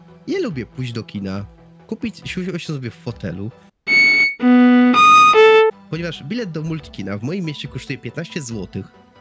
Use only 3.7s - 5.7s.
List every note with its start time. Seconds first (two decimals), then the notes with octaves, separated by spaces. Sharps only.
3.89 C#7
4.41 B3
4.95 D#6
5.35 A4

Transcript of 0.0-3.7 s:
ja lubię pójść do kina, kupić, siąść sobie w fotelu,